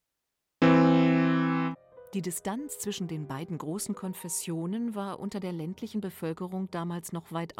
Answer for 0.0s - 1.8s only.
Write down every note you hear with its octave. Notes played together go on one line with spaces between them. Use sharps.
E3 C4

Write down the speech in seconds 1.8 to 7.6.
Die Distanz zwischen den beiden großen Konfessionen war unter der ländlichen Bevölkerung damals noch weit